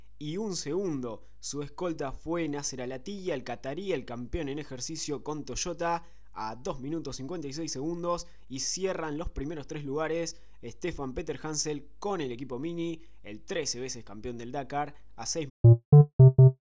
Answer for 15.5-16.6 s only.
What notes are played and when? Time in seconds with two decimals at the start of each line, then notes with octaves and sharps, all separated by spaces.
15.64 A#2
15.92 D3
16.19 C3
16.38 C3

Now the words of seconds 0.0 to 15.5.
y un segundo. Su escolta fue Nasser Alatilla, el catarí, el campeón en ejercicio con Toyota a 2 minutos 56 segundos y cierran los primeros tres lugares Stefan Peter Hansel con el equipo Mini, el 13 veces campeón del Dakar a 6